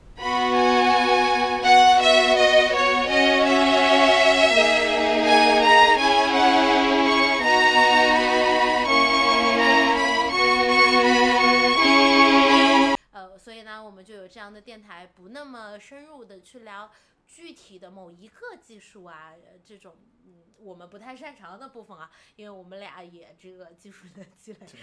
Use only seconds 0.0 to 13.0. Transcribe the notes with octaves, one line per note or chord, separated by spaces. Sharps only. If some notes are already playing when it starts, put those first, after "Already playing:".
B3 F#4 B5
G#5
B3 F#4 F#5
E5
D#5
C#5
C#4 F#4 D#5
E5
A#3 D#4 G#4
G#5
A#5
C#4 E4 G#4 G#5
F#5
C#6
B3 D#4 F#4 A#5
B5
A#3 C#4 E4 C#6
A#5
B5
B3 F#4 C#6
C#6
B5
C#6
C#4 E4 G#4
B5